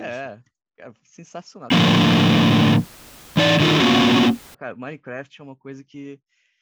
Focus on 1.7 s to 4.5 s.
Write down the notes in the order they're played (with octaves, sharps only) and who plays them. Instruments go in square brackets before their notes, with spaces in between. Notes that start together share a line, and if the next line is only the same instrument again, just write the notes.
[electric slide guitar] A2 D3 F3 A#3 C4
E3 D#4 D5
D3 D#3 D#4 F4 A4
A#3 B3 C#4 F4 F#4